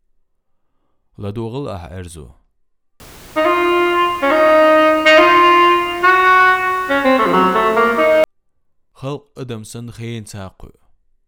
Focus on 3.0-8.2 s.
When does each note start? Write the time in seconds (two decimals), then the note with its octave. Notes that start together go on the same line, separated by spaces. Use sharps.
3.36 D#4
3.45 F4
4.22 C#4
4.31 D#4
5.06 D#4
5.18 F4
6.03 F#4
6.90 C#4
7.05 C4
7.19 A3
7.26 F3
7.33 F#3
7.55 A3
7.76 A#3
7.98 D#4